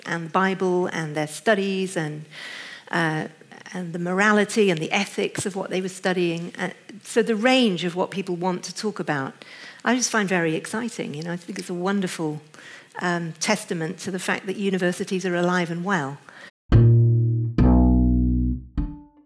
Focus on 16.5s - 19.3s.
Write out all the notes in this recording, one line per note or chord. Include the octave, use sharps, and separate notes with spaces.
A#2 D#4
B1
D4